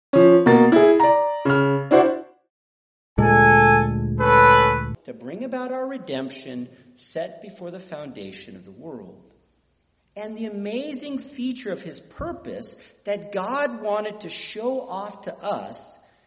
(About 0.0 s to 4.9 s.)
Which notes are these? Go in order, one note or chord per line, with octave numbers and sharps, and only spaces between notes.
F3 C#4
B2 A#3 A6
E4 G#4
D5 A#5
C#3 F6
D4 E4 F#4 C5
D2 A#2 G#3 A4 G#5
C#4 A4 B4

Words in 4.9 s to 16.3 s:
to bring about our redemption set before the foundation of the world. And the amazing feature of his purpose that God wanted to show off to us